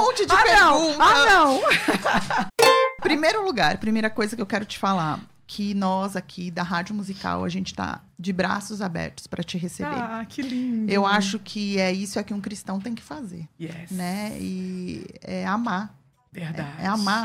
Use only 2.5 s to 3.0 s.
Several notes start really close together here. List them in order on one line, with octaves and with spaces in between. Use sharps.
A#4 A5 C5